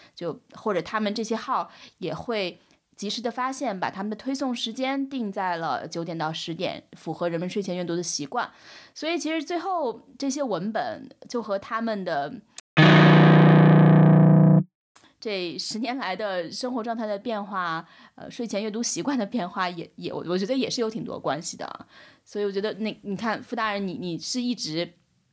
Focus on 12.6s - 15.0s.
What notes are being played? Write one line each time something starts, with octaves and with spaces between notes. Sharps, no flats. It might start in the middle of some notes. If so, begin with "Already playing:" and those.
D#3 F#3